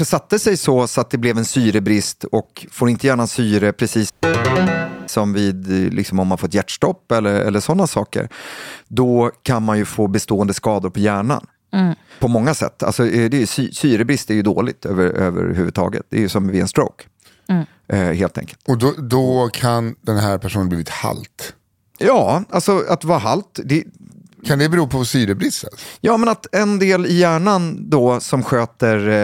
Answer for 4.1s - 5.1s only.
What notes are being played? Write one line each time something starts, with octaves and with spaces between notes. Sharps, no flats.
E3
A#2
C3
F#3
E3